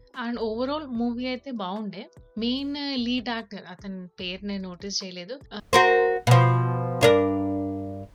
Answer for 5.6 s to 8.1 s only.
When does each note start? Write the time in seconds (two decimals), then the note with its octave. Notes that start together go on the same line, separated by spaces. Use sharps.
5.73 F#4 A#4 C5
6.27 B2 F3
7.01 G2 D4 A#4